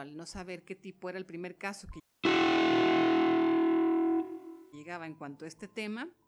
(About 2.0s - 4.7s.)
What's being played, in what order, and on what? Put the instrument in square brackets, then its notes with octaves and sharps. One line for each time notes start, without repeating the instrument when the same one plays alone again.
[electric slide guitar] E4 F#4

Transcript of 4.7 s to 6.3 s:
llegaba en cuanto a este tema